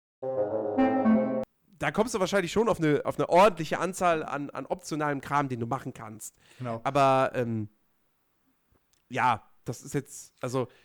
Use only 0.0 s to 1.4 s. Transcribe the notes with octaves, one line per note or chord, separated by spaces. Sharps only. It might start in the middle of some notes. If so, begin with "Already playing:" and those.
C3
G#2
A2
G#2
A2 C4
G#2
A3
C3